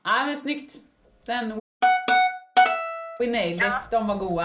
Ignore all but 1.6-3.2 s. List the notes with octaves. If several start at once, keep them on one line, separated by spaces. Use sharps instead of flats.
F#5
F#5
F#5
E5